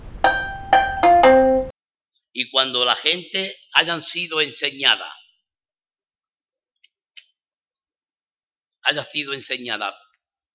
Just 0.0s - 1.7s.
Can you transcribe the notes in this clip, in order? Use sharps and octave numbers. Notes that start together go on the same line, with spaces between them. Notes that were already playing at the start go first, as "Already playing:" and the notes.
G5
G5
F4
C4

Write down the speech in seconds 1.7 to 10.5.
Y cuando la gente hayan sido enseñada, haya sido enseñada